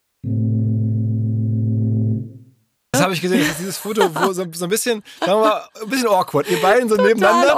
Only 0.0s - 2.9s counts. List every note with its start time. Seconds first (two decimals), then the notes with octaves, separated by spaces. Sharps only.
0.24 A2 C3